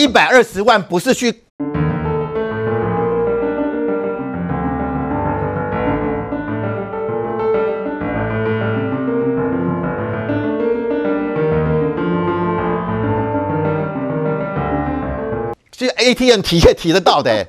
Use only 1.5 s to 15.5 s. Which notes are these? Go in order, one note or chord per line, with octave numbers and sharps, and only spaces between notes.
D3
D#2
D#2
A4
A4
A3
A2
A#2
A#1
A#3
A#3
G3
D4
D4
A#3
G3
G3
C3
F2
D2
C3
G3
D2
G2
G1
G1
G1
A1
D3
A1
A1
D4
A2
G3
G3
A4
A#2
A3
A4
G3
G3
D4
A1
A2
A2
A2
G3
C3
C3
A#3
C3
G1
F3
G1
G1
A2
A2
D4
A3
A#3
A#3
D4
G3
A#3
D#3
D#2
A#3
D3
F3
G2
F3
A3
A#1
A3
A2
G2
G2
G2
D#3
G3
G3
C3
D#3
G3
G3
D2
D3
C4
C2
A3
A#2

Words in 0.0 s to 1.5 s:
一百二十万不是去